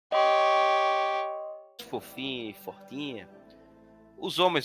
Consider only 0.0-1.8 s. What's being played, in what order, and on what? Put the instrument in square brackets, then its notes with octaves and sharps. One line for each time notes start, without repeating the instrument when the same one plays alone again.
[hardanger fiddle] G4 C#5 [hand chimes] D#5 C6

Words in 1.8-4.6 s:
fofinha e fortinha, os homens